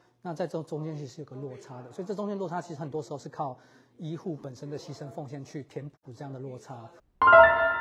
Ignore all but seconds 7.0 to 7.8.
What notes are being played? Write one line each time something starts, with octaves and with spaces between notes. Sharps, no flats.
C6
F6
E5
A#5
A6